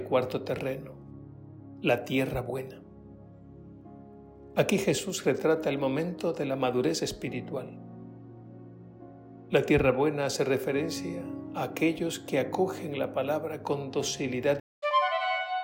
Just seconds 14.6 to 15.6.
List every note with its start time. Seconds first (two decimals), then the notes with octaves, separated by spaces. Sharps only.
14.83 D5
14.92 C6
15.01 F#5
15.11 E5
15.20 F#5